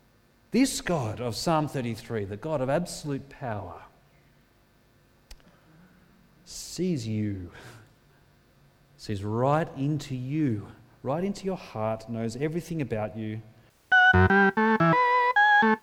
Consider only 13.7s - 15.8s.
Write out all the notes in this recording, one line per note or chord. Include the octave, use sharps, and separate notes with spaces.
F#5
F#2
G3
A3
E3
B4
G#5
A3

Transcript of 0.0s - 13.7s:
This God of Psalm 33, the God of absolute power, sees you, sees right into you, right into your heart, knows everything about you